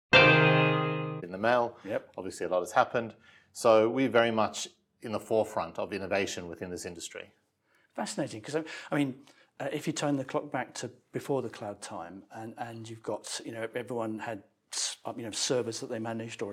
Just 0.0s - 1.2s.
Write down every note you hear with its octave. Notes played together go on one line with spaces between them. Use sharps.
C3 D#3 G#4 C5 F5 G5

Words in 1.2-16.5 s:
in the mail. Yep. Obviously, a lot has happened. So we're very much in the forefront of innovation within this industry. Fascinating, because I mean, uh, if you turn the clock back to before the cloud time, and, and you've got, you know, everyone had, uh, you know, servers that they managed or